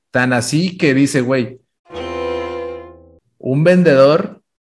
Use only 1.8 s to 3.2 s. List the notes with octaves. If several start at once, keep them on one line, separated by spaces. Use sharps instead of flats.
E2 C4 F4 B4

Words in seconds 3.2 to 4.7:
un vendedor